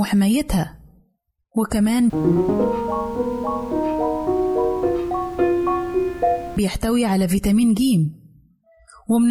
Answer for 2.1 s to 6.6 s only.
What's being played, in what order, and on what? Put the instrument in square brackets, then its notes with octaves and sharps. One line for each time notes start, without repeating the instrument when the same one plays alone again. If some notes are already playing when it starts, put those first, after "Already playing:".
[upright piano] D#3
F3
F#3
G#3
[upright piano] A#3 [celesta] B4
[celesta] D#5 G#5 C#6
[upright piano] B3 [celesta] B4
[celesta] D#5 G#5 C#6
[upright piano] D#4 [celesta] F4
[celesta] A#4 D#5 F#5 B5
[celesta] F4 [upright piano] F#4
[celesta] A#4 D#5 F#5 B5
[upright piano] F4 [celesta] B4
[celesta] F#5 C#6
[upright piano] F4 [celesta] B4
[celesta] F#5 C#6
F#4
B4 F5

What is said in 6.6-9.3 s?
بيحتوي على فيتامين جيم. ومن